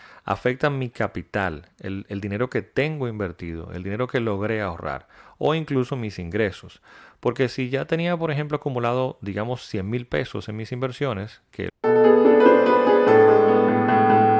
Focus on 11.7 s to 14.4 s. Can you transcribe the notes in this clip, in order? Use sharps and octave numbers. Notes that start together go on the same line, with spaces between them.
B2 A4
A4
B3 G#4
D4 A4
B4
D4 C5
B3 B4
D4 G#4
A2 A4
G#3
B3
A2
A2
A2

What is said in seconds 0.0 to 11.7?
Afecta mi capital, el, el dinero que tengo invertido, el dinero que logré ahorrar o incluso mis ingresos. Porque si ya tenía, por ejemplo, acumulado, digamos, 100 mil pesos en mis inversiones, que